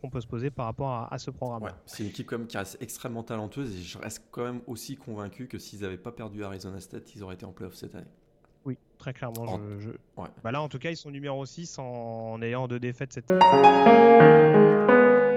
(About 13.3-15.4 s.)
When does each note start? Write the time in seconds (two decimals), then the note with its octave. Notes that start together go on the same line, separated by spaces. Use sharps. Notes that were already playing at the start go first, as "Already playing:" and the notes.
Already playing: F#3
13.41 A#5
13.52 C#3
13.64 G#5
13.86 A#3
14.20 D#3
14.54 G#3
14.89 B3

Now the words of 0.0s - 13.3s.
qu'on peut se poser par rapport à, ce programme. c'est une équipe qui reste extrêmement talentueuse et je reste quand même aussi convaincu que s'ils n'avaient pas perdu Arizona State, ils auraient été en playoff cette année. Oui, très clairement. Je, bah là, en tout cas, ils sont numéro 6 en, ayant deux défaites cette